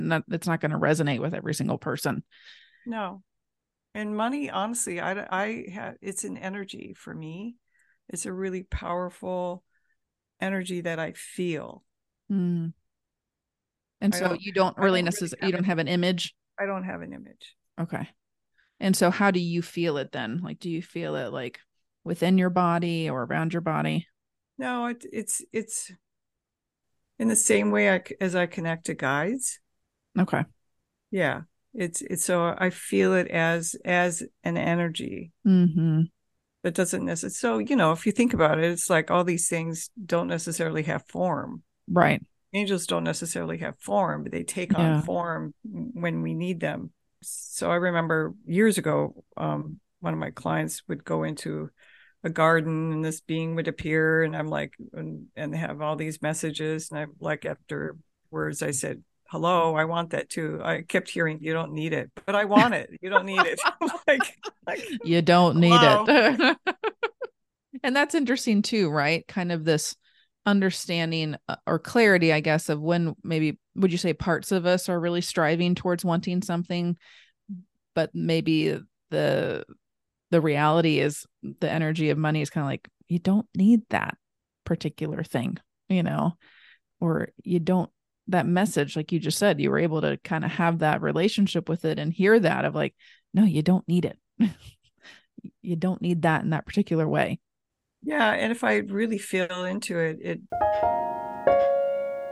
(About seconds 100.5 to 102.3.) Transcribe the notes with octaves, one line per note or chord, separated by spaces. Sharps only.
F5
D#5 G#5
F5 A#5
C#5 F5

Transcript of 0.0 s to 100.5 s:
not, it's not going to resonate with every single person. No. And money, honestly, I, I have, it's an energy for me. It's a really powerful energy that I feel. Mm. And so don't, you don't really necessarily, you don't have an image. I don't have an image. Okay. And so how do you feel it then? Like, do you feel it like within your body or around your body? No, it, it's it's in the same way I, as I connect to guides. Okay. Yeah, it's it's so I feel it as as an energy. Mm-hmm. That doesn't necessarily. So you know, if you think about it, it's like all these things don't necessarily have form. Right. Angels don't necessarily have form, but they take yeah. on form when we need them. So I remember years ago, um, one of my clients would go into a garden and this being would appear and i'm like and, and have all these messages and i'm like afterwards i said hello i want that too i kept hearing you don't need it but i want it you don't need it like, like, you don't need hello. it and that's interesting too right kind of this understanding uh, or clarity i guess of when maybe would you say parts of us are really striving towards wanting something but maybe the the reality is the energy of money is kind of like you don't need that particular thing you know? Or you don't that message like you just said you were able to kind of have that relationship with it and hear that of like no you don't need it. You don't need that in that particular way yeah and if i really feel into it it